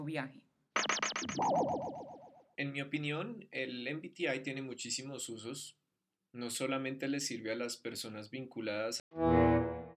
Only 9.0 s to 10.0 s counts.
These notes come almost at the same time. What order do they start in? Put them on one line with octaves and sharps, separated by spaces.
E3 E2 A#2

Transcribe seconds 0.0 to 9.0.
viaje. En mi opinión, el MBTI tiene muchísimos usos no solamente le sirve a las personas vinculadas